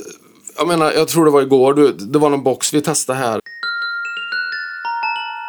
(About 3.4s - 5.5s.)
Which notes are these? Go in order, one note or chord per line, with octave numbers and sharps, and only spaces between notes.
A#6
F6
F6
E7
F7
F#6
A6
A#5
A5
F#7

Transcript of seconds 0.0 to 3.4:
Jag menar, jag tror det var igår, du, det var någon box vi testade här.